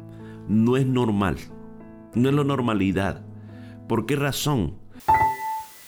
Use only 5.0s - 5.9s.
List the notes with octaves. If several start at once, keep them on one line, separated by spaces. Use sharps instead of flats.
A5
B6
A5